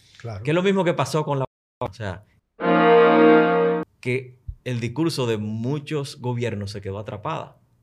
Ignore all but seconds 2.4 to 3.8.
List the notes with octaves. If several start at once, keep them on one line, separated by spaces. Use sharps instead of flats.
F3 A#3 C#4 D#4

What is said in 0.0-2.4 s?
Claro. Que es lo mismo que pasó con la... O sea,